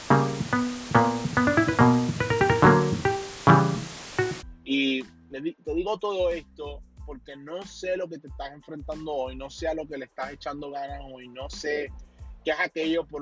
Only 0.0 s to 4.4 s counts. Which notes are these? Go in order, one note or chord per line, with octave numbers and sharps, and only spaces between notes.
C#3 G3 A#3
B3
A#2 A#3 B3
B3
D4
E4
B4
B2 A#3
B4
A#4
G4
A#4
D3 F#3 A#3
G4
C#3 E3 G3
F#4